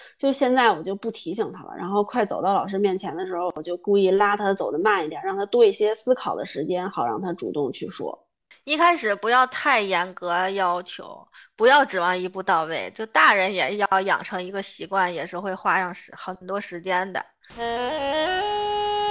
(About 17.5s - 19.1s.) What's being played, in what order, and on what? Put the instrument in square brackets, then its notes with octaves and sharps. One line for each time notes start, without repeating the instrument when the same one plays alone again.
[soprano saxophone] A#3
B3
D#4
C#4
D#4
F#4
G#4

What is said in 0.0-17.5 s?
就现在我就不提醒他了，然后快走到老师面前的时候，我就故意拉他走的慢一点，让他多一些思考的时间，好让他主动去说。一开始不要太严格要求，不要指望一步到位。就大人也要养成一个习惯，也是会花上时很多时间的。